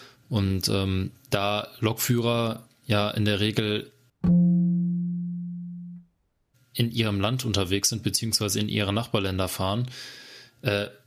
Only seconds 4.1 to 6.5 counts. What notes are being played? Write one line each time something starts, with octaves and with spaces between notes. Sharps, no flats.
F3 E4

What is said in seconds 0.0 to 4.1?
Und ähm, da Lokführer ja in der Regel